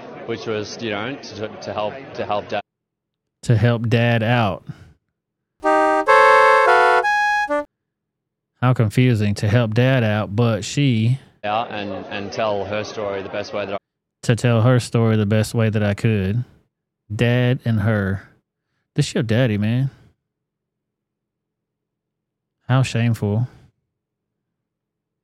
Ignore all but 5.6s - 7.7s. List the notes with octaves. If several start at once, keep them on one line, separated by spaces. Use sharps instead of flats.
D#4 G4
A4 C5 C#5
F#4 A4 B4 F5
G#5
D4